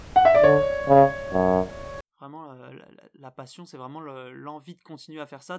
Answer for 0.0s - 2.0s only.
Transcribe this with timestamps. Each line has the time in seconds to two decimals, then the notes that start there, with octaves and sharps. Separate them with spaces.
0.16 F#5
0.25 E5
0.35 D5
0.43 D3 C#5
0.89 C#3
1.33 F#2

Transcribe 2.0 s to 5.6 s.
Vraiment, la, passion, c'est vraiment l'envie de continuer à faire ça.